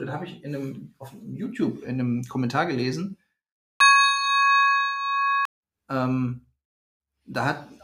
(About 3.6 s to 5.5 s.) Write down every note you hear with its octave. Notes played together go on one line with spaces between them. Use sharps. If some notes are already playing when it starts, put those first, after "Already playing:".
C#6 G#6